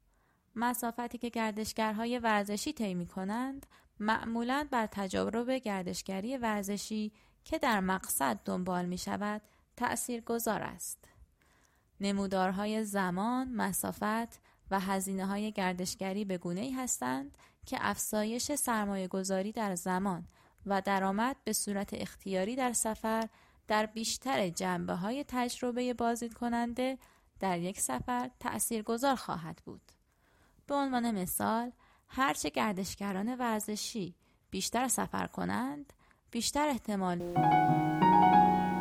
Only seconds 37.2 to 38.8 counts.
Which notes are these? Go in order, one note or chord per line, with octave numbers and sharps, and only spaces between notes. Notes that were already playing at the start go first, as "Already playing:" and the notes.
Already playing: F3
D#3 F#5
G#5
F#5
D#3
F#2 A#5
G#5
F#5
F#2 G#5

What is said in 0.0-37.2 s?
مسافتی که گردشگرهای ورزشی طی می کنند معمولا بر تجارب گردشگری ورزشی که در مقصد دنبال می شود تأثیر گذار است. نمودارهای زمان، مسافت و هزینه های گردشگری به گونه ای هستند که افزایش سرمایه گذاری در زمان و درآمد به صورت اختیاری در سفر در بیشتر جنبه های تجربه بازدید کننده در یک سفر تأثیر گذار خواهد بود. به عنوان مثال هرچه گردشگران ورزشی بیشتر سفر کنند بیشتر احتمال